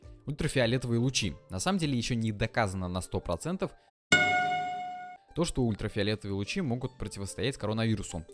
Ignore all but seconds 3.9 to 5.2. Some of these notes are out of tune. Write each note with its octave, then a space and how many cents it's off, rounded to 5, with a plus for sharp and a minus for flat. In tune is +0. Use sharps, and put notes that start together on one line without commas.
F#5 -35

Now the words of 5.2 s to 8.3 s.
то, что ультрафиолетовые лучи могут противостоять коронавирусу.